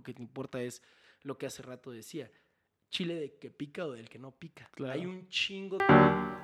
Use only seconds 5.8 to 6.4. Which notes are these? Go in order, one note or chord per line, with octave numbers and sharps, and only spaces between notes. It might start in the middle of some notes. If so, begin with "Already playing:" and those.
Already playing: G4
D#2 D3 F#3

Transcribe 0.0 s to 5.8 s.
que te importa es lo que hace rato decía. Chile de que pica o del que no pica. Claro. Hay un chingo